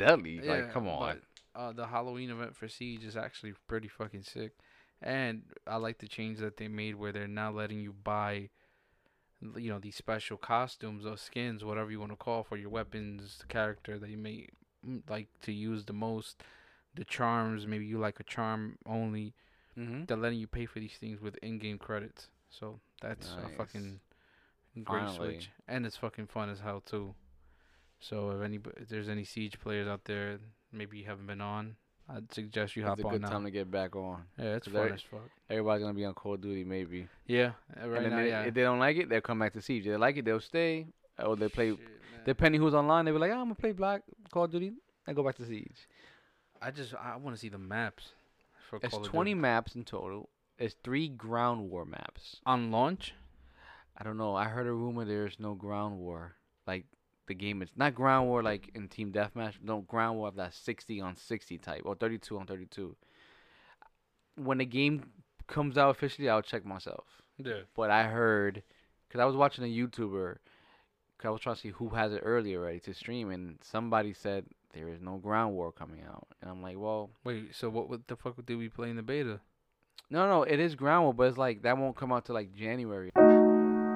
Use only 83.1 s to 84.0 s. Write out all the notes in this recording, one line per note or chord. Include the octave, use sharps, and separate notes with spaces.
A3 D#4 F#4